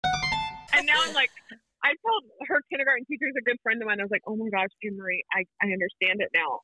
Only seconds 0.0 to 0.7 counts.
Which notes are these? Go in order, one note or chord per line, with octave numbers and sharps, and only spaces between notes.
F#5
D6
C6
A5